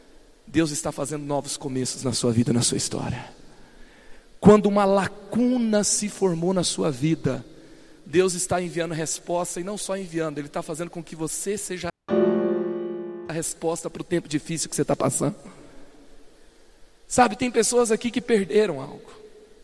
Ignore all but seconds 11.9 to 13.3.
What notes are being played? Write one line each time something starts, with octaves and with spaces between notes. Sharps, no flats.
F3 G#3 A3 F#4 G4 D5